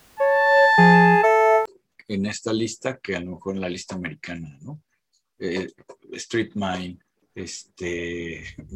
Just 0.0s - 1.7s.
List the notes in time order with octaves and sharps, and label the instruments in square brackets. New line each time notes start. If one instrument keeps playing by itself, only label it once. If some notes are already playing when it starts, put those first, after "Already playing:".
[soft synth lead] C#5 [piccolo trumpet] A5
[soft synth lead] F3 [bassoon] G#4
[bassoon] A4 [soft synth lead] E5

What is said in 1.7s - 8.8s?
en esta lista que a lo mejor en la lista americana, ¿no? eh, Street Mine, este,